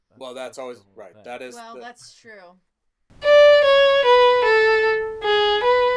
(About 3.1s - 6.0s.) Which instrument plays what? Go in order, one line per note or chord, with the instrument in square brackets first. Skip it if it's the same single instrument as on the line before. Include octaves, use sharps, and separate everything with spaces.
[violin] D5
C#5
B4
A4
G#4
B4